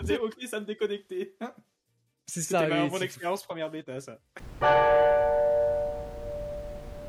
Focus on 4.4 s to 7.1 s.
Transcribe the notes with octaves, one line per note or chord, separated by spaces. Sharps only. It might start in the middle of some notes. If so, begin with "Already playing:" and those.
A#4 D5 F#5 A5 F#6 G#6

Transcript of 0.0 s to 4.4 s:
faisait OK, ça me déconnectait. C'est C'était ça. ma oui, mon expérience première bêta, ça.